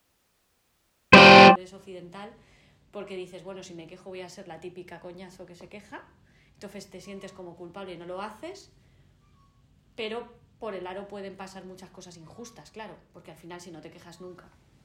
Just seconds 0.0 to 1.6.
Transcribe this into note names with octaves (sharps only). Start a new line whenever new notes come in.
G3 F4 C5 D5 G5